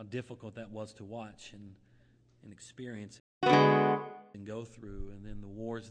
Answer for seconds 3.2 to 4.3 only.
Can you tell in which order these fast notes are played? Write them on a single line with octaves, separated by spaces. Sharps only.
F#4 B3 D3 G#3